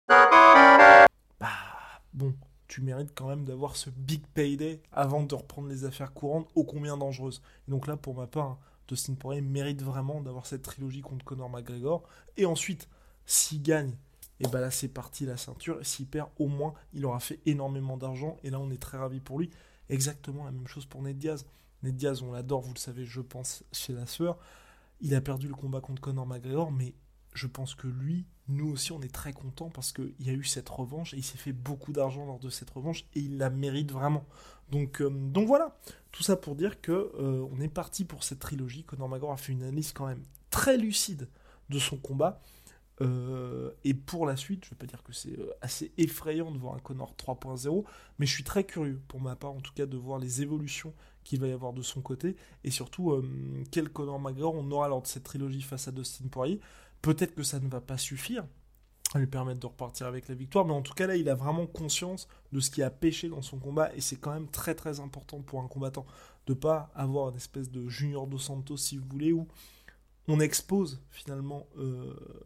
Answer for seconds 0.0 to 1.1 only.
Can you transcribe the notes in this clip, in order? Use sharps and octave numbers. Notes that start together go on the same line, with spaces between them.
B3 G#4 A#4 C#5 F#6
E4 C#5 F#5 C6 D6 D#6
C#4 A#4 D5 G5 B5
D4 G4 A#4 C#5 F5 A5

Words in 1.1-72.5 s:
bah bon, tu mérites quand même d'avoir ce big payday avant de reprendre les affaires courantes, ô combien dangereuses. Et donc là, pour ma part, hein, Dustin Poirier mérite vraiment d'avoir cette trilogie contre Conor McGregor. Et ensuite, s'il gagne, et ben là c'est parti la ceinture. S'il perd, au moins, il aura fait énormément d'argent. Et là, on est très ravis pour lui. Exactement la même chose pour Ned Diaz. Ned Diaz, on l'adore, vous le savez, je pense, chez la sueur. Il a perdu le combat contre Conor McGregor, mais je pense que lui, nous aussi, on est très content parce qu'il y a eu cette revanche et il s'est fait beaucoup d'argent lors de cette revanche et il la mérite vraiment. Donc, euh, donc voilà, tout ça pour dire que euh, on est parti pour cette trilogie. Conor McGregor a fait une analyse quand même très lucide de son combat. Euh, et pour la suite, je ne vais pas dire que c'est assez effrayant de voir un Conor 3.0, mais je suis très curieux, pour ma part en tout cas, de voir les évolutions qu'il va y avoir de son côté, et surtout quel Conor McGregor on aura lors de cette trilogie face à Dustin Poirier. Peut-être que ça ne va pas suffire à lui permettre de repartir avec la victoire, mais en tout cas là, il a vraiment conscience de ce qui a pêché dans son combat, et c'est quand même très très important pour un combattant de pas avoir une espèce de Junior Dos Santos, si vous voulez, où on expose finalement euh,